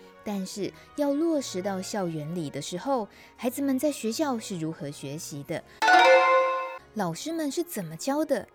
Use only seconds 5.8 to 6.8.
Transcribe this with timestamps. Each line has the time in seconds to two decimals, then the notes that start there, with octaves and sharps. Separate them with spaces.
5.82 A4
5.88 F#5
5.93 F4
5.99 A#4
6.05 C5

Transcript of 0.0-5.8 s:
但是要落实到校园里的时候，孩子们在学校是如何学习的？